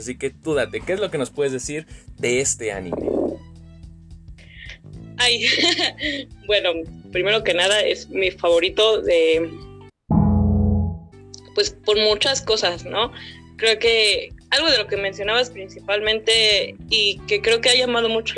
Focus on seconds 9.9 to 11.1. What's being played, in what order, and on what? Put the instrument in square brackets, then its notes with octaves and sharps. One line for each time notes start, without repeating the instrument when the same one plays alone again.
[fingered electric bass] B1 F2 E3 G#3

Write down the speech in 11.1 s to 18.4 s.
pues por muchas cosas, ¿no? Creo que algo de lo que mencionabas principalmente y que creo que ha llamado mucho